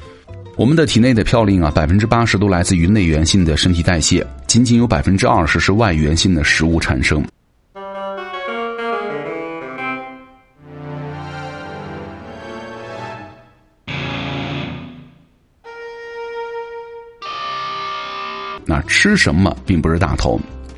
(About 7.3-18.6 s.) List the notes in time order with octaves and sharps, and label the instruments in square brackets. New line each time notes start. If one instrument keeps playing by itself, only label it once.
[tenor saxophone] G3
G3
F#4
C#5
A#3
A#3
G#3
D3
E3
C3
C4
[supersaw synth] F2 D3
D3 C5 G5 F6
E2 G2 E3
A#2 A3 C#5 G6
G2 B2 D#4 E5 G#5 A5
[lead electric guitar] E2 C#3
[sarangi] A#4
[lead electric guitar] G4 D#5